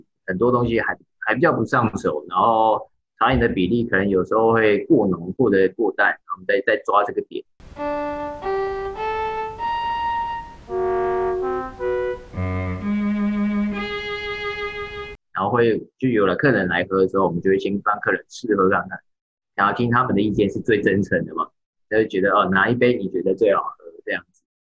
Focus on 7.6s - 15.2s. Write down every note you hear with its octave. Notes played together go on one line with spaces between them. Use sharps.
D4
G4
A4
A#5
A#3 F#4
C4
F#4 B4
F#2
G#3
G#4